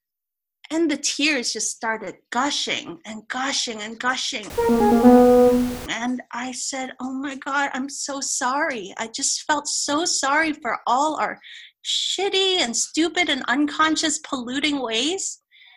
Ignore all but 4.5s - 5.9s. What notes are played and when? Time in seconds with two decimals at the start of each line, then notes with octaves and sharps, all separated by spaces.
4.57 A#4
4.69 A#3
4.80 G#4
4.92 A#3
5.03 B3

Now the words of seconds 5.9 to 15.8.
And I said, Oh my God, I'm so sorry. I just felt so sorry for all our shitty and stupid and unconscious polluting ways.